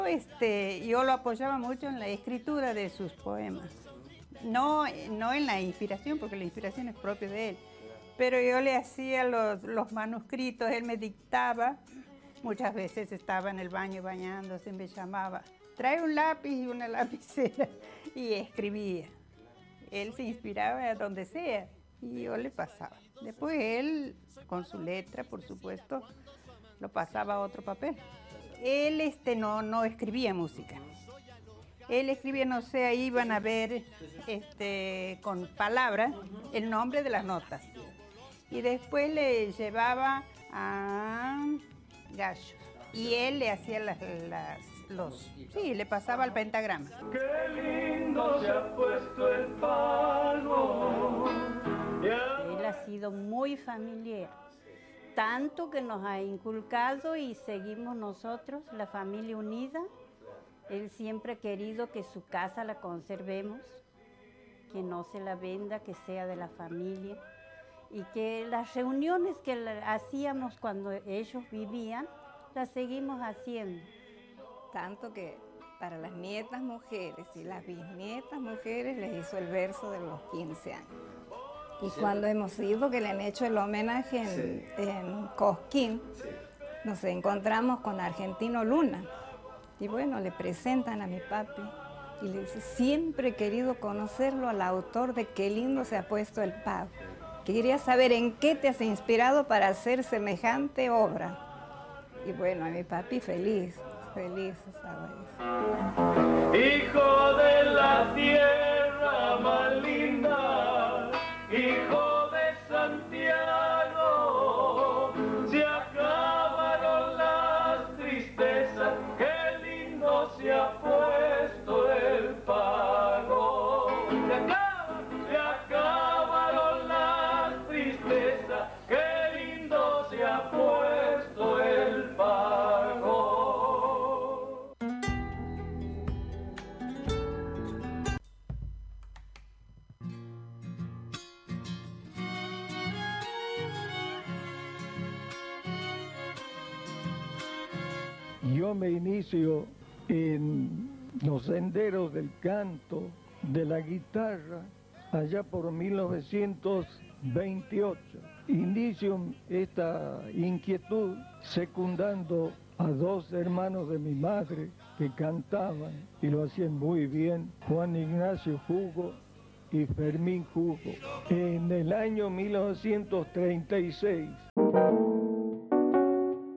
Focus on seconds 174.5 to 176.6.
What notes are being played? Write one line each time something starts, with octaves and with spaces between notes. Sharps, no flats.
G3 G#3 A#3 D#4 G4 A#4
F#3 A#4 B4 D#5 G5
A3 A#3 E4 A4
B3 D4 F#4
C#4 F#4